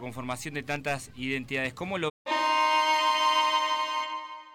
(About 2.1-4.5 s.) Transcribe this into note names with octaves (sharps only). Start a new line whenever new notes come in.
D#4 C6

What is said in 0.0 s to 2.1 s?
conformación de tantas identidades. ¿Cómo lo